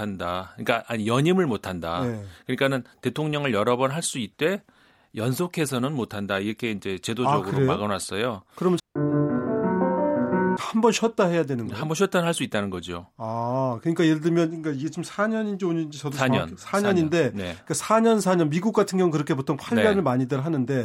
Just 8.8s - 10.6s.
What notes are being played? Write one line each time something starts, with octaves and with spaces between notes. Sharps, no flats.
D3
D3
B2
A3
F#3
C4
D4
B2
F#3